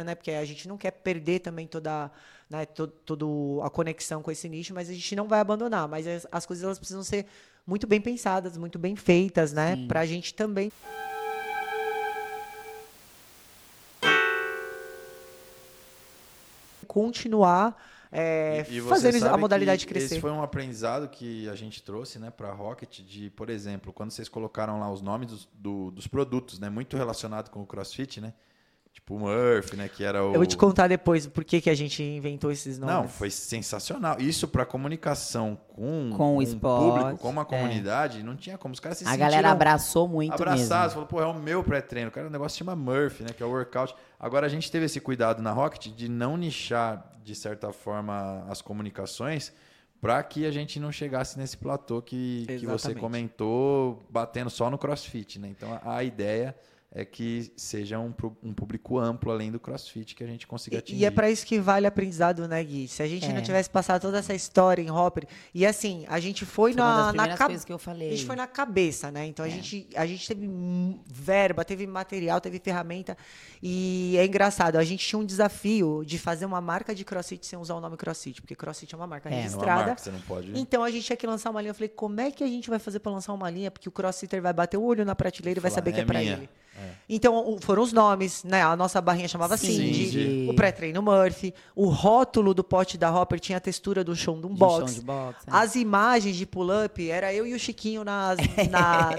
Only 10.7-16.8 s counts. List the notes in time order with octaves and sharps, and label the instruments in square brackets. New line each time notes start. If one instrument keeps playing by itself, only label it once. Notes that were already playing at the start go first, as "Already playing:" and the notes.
[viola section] A4 G5 G#5
[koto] F#4 G4 A4 C5